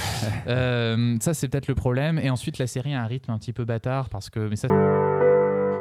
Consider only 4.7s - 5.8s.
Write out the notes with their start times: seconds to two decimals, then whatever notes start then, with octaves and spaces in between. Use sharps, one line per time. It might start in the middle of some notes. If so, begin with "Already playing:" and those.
Already playing: G2 D3 G3
5.21 B4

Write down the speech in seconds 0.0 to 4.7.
Euh, ça, c'est peut-être le problème. Et ensuite, la série a un rythme un petit peu bâtard parce que, mais ça,